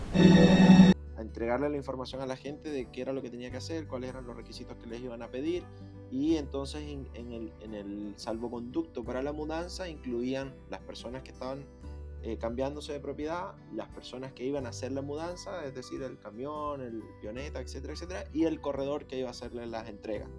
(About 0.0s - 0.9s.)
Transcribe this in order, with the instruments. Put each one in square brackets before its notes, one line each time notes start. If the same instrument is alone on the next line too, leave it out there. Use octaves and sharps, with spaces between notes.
[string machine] E2 G2 E3 F#3 A5 A#6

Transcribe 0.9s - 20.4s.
a entregarle la información a la gente de qué era lo que tenía que hacer, cuáles eran los requisitos que les iban a pedir. Y entonces en, en, el, en el salvoconducto para la mudanza incluían las personas que estaban eh, cambiándose de propiedad, las personas que iban a hacer la mudanza, es decir, el camión, el pioneta, etcétera, etcétera, y el corredor que iba a hacerle las entregas.